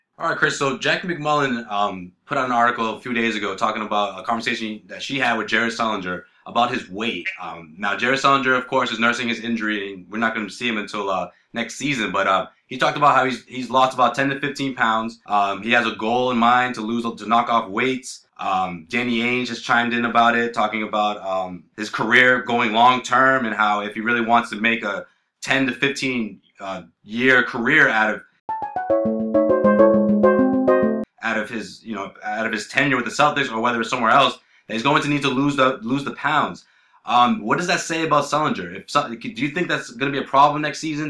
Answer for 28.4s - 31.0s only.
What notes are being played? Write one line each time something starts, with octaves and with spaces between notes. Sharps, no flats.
A5
G#5
F#5
E4 C#5 E5
A3
A3
D#4 C#5 E5
F#4 C5 D#5
G#3 C5 D#5
E4 A4 C#5
G#3
G#3
F#4 C5 D#5
C4
C4
F#4 C5 D#5
A3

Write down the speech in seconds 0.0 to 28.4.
All right, Chris. So Jackie MacMullan um, put out an article a few days ago talking about a conversation that she had with Jared Sullinger about his weight. Um, now, Jared Sullinger, of course, is nursing his injury, and we're not going to see him until uh, next season. But uh, he talked about how he's he's lost about 10 to 15 pounds. Um, he has a goal in mind to lose to knock off weights. Um, Danny Ainge has chimed in about it, talking about um, his career going long term and how if he really wants to make a 10 to 15 uh, year career out of